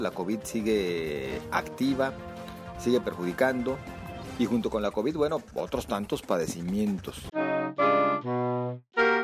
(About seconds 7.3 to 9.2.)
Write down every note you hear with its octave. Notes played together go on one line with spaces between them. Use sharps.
C#3 F#3 D#4
C#3 G3 G#3 D4 F4
B2
A#3 F#4 G4 A#4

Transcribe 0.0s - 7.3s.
la COVID sigue activa, sigue perjudicando, y junto con la COVID, bueno, otros tantos padecimientos.